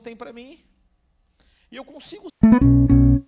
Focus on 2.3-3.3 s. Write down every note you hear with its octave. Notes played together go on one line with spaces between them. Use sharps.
A3
B3
B1 B2 C#4
B1 B2 C#4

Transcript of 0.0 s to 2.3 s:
tem para mim. E eu consigo